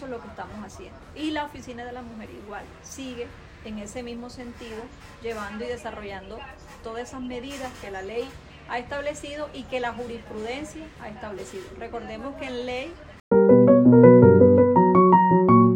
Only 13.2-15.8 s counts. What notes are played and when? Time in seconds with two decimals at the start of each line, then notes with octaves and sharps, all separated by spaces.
13.31 G3 A#4
13.49 B2 B4
13.67 B2 C#5
13.85 B2
13.92 A#4
14.03 F#3 B4
14.22 G2 A#4
14.39 B3 B4
14.58 B3 B4
14.76 F#3 A#5
14.95 F#3 C#6
15.12 F#3 A#5
15.31 F#3
15.48 A#2 C#6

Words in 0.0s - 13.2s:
es lo que estamos haciendo. Y la Oficina de la Mujer igual sigue en ese mismo sentido, llevando y desarrollando todas esas medidas que la ley ha establecido y que la jurisprudencia ha establecido. Recordemos que en ley